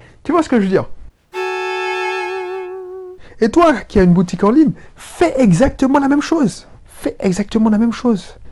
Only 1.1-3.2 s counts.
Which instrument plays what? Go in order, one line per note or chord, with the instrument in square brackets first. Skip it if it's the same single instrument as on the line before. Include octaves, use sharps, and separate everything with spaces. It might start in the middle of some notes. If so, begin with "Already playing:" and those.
[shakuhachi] F#4 [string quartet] A4 G#5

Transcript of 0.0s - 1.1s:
Tu vois ce que je veux dire?